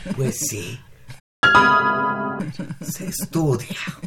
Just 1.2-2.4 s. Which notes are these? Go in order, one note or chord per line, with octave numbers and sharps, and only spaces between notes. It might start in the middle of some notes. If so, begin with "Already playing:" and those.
F6 G#6
B5 D#6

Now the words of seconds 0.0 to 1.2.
Pues sí